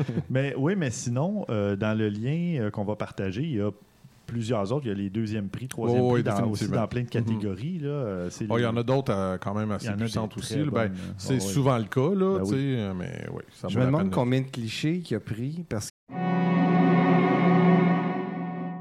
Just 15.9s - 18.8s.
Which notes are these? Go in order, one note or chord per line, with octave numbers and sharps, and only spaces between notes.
C#3 F3 G3 B3 D4 F#4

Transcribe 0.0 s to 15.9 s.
Mais oui, mais sinon, euh, dans le lien euh, qu'on va partager, il y a plusieurs autres. Il y a les deuxièmes prix, troisième Oh, oui, prix, dans, aussi dans plein de catégories. là. Euh, Oh, Il y en a d'autres euh, quand même assez puissantes aussi. Ben, bonnes. c'est ouais. souvent le cas, là, Ben tu oui. sais, euh, mais oui, ça Je me demande combien de clichés qu'il a pris parce